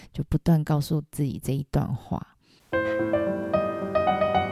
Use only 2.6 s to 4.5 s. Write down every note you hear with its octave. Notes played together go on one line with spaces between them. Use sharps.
A2 C5
A2
D5
G3
G3 D#5
G3
D#5
G3 F#5
D#5
G3 F#5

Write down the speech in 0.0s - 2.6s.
就不断告诉自己这一段话。